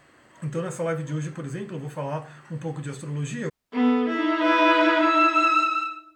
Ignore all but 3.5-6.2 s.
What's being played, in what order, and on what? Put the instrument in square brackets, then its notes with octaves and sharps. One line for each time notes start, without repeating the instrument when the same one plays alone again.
[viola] B3 A4
D#4 E4
[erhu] B4
E6